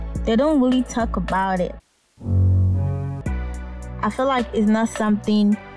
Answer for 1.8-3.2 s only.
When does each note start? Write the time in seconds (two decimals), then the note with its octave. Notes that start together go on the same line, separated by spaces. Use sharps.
2.21 F#1
2.73 C#3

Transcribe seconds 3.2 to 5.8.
I feel like it's not something